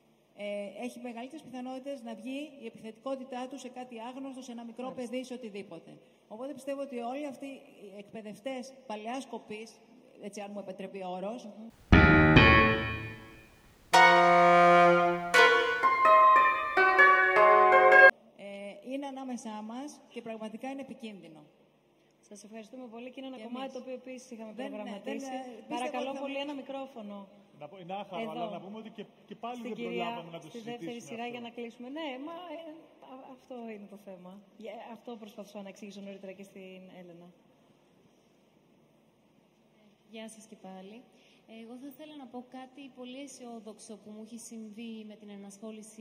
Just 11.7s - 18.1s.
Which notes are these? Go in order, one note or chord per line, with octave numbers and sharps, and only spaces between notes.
D#2
A2
F3 F#5 A#5 C#6
C#4 F4 A#4 B4
C6
D#5
D5
F#4
C#5
G#3
C5
C5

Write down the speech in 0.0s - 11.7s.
ε, έχει μεγαλύτερες πιθανότητες να βγει η επιθετικότητά του σε κάτι άγνωστο, σε ένα μικρό Μάλιστα. παιδί, σε οτιδήποτε. Οπότε πιστεύω ότι όλοι αυτοί οι εκπαιδευτές παλαιάς κοπής, έτσι αν μου επιτρέπει ο όρος,